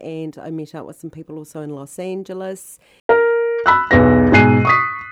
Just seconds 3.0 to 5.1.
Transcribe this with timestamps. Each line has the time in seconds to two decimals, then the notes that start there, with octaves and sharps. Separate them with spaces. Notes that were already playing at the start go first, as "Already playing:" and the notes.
3.09 A#4
3.66 B5 E6 F#6
3.91 B1 E2 B4 A#6
4.32 G#2 B2 G#5 F#6 C7 D#7
4.65 C#6 D#6 B6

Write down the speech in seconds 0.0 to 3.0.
and I met up with some people also in Los Angeles,